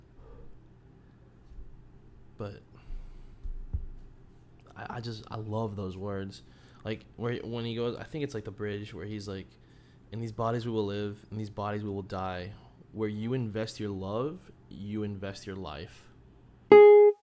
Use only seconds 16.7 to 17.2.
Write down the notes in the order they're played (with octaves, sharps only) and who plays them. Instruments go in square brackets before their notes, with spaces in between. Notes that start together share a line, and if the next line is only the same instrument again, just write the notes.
[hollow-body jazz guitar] G#4